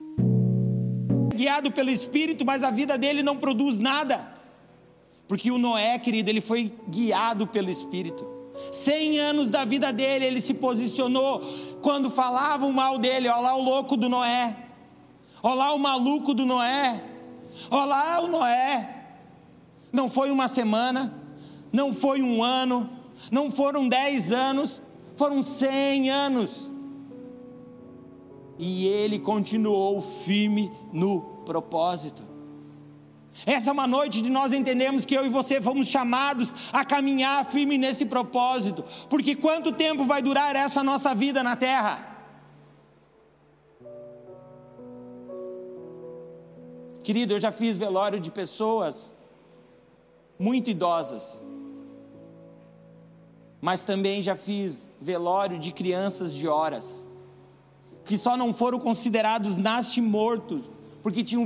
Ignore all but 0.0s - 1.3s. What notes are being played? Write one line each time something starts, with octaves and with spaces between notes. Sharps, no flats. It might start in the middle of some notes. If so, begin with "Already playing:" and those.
Already playing: D#4
B2 F#3 A3
B2 G3 A#3 C#4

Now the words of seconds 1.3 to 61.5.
guiado pelo Espírito, mas a vida dele não produz nada. Porque o Noé, querido, ele foi guiado pelo Espírito. Cem anos da vida dele, ele se posicionou quando falavam mal dele, olha lá o louco do Noé, olha lá o maluco do Noé, olha lá o Noé. Não foi uma semana, não foi um ano, não foram dez anos, foram cem anos. E ele continuou firme no propósito. Essa é uma noite de nós entendermos que eu e você fomos chamados a caminhar firme nesse propósito, porque quanto tempo vai durar essa nossa vida na terra? Querido, eu já fiz velório de pessoas muito idosas, mas também já fiz velório de crianças de horas, que só não foram considerados nasce mortos, porque tinham